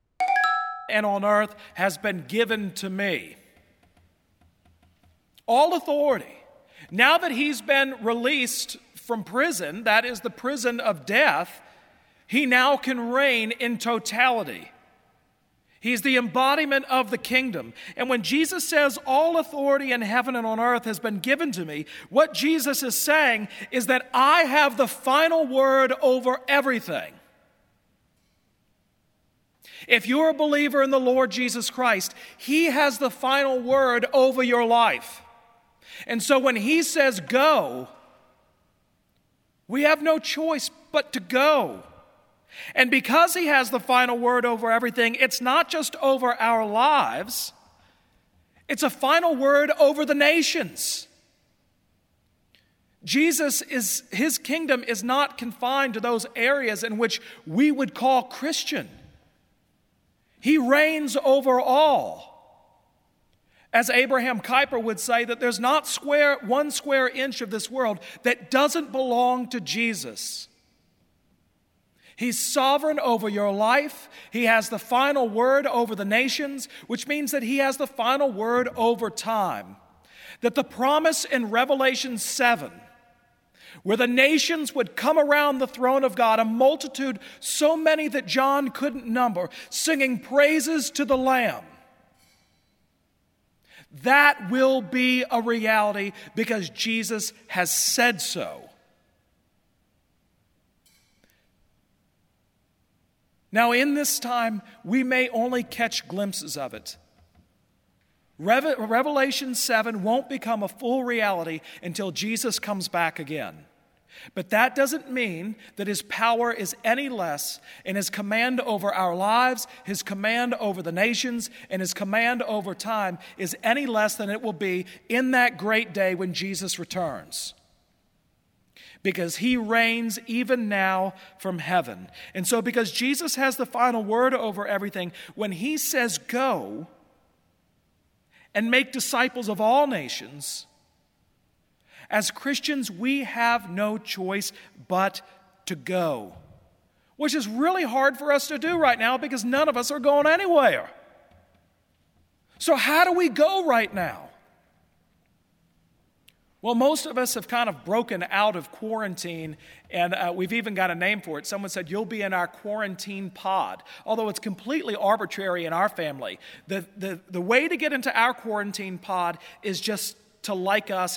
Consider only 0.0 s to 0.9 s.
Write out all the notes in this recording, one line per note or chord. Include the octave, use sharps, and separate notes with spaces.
F#5
G5
G#6
E6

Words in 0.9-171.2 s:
and on earth has been given to me all authority. Now that he's been released from prison, that is the prison of death, he now can reign in totality. He's the embodiment of the kingdom. And when Jesus says, All authority in heaven and on earth has been given to me, what Jesus is saying is that I have the final word over everything. If you're a believer in the Lord Jesus Christ, He has the final word over your life. And so when he says go, we have no choice but to go. And because he has the final word over everything, it's not just over our lives, it's a final word over the nations. Jesus is, his kingdom is not confined to those areas in which we would call Christian. He reigns over all. As Abraham Kuyper would say, that there's not square, one square inch of this world that doesn't belong to Jesus. He's sovereign over your life. He has the final word over the nations, which means that He has the final word over time. That the promise in Revelation 7, where the nations would come around the throne of God, a multitude so many that John couldn't number, singing praises to the Lamb that will be a reality because Jesus has said so. Now, in this time, we may only catch glimpses of it. Revelation 7 won't become a full reality until Jesus comes back again. But that doesn't mean that his power is any less in his command over our lives, his command over the nations, and his command over time is any less than it will be in that great day when Jesus returns. because he reigns even now from heaven. And so, because Jesus has the final word over everything, when he says go and make disciples of all nations, as Christians, we have no choice but to go, which is really hard for us to do right now because none of us are going anywhere. So, how do we go right now? Well, most of us have kind of broken out of quarantine, and uh, we've even got a name for it. Someone said, You'll be in our quarantine pod, although it's completely arbitrary in our family. The, the, the way to get into our quarantine pod is just to like us